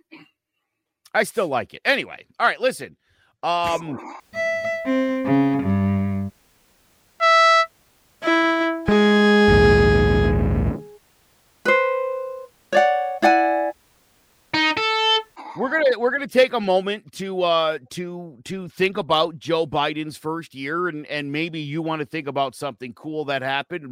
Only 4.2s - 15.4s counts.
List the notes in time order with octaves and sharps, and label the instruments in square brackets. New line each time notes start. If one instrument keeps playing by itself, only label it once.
[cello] E5
C4
C#3
G2
[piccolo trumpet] E5
[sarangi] E4
[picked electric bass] G#3 [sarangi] G#4
[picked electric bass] A#1 D#2 G#2
[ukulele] B4 C5
C#5 D5 F#5
E4 D5 F#5 G#5
[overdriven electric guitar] D#4
A4